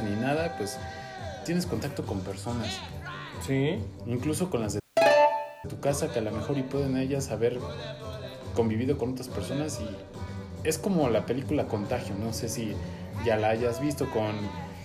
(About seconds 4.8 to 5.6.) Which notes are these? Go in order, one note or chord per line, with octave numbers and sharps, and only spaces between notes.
D5 E5 G#5 A5